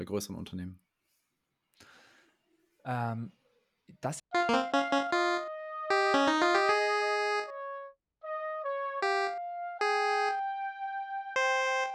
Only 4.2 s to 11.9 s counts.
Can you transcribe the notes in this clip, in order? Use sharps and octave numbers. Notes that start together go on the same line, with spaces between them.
F4 F5
A#3
C4
C#4 F5
C#4
F4 D#5
G4
C#4
D#4
F4
G4
G#4
C#5
D#5
C#5
G4 F5
G#4 G5
C5 G5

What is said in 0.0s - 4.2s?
größeren Unternehmen? Ähm, das